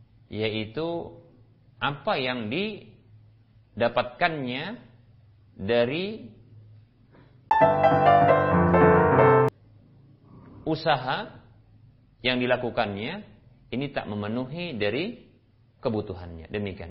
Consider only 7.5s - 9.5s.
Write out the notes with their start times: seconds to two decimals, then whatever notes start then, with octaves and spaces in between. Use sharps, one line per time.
7.51 A5
7.61 G1 E5 G5
7.83 E5 G5
7.91 G1
8.06 D5 F5
8.21 G1
8.28 C5 E5
8.51 F2
8.74 A4 C5
8.81 G1
8.96 A#4
9.11 C3
9.18 A4 C5